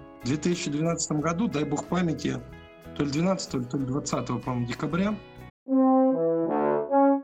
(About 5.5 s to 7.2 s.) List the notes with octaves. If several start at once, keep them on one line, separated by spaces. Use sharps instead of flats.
C4
E3
D2
C#4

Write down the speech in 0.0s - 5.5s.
в 2012 году, дай бог памяти, то ли 12, то ли 20, по-моему, декабря,